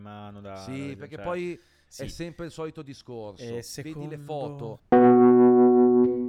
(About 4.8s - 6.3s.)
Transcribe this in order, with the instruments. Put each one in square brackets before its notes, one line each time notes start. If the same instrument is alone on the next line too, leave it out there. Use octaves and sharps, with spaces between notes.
[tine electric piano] B3 F#4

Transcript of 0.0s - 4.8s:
mano, da... Sì, da- perché cioè, poi sì. è sempre il solito discorso. E secondo, Vedi le foto.